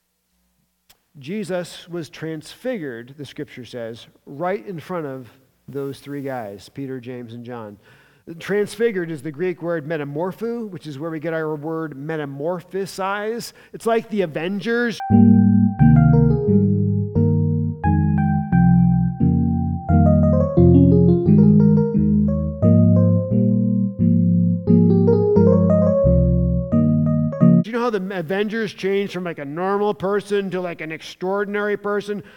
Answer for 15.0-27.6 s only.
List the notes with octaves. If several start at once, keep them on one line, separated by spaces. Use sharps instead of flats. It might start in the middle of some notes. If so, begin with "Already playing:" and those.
Already playing: G5
G#2 G3 A#3
C#2 C3 D#3 A#3 G5
F5
A#4
G#4
G#2 D#3 G3
G2 D#3 A#3 A#4
F2 D#3 G#3 G#5
G5
C#2 C3 F3 G5
F2 C#3 F3 A#3
F2 D#3 G3 A#3 F5
D#5
D#5
C5
C#5
F2 C3 F3 F4
C#4
G#4
F4
G2 D#3 G#3 G4
A#4
G#4
A#4
A#4
D#2 D#3 G#3
C#5
G#2 F3 A#3 D#5
C5
A#2 G3 A#3
G#2 F3 A#3
G#2 F3 A#3 G#4
G4
A#4
G#4
G2 F3 G#3 A#4
C5
C#5
D#5
C5
C#5
C#2 C3 F3
G2 D#3 A#3 D#5
D#5
C#5
C#3 F3 A#3 D#5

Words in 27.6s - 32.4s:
You know how the Avengers changed from like a normal person to like an extraordinary person?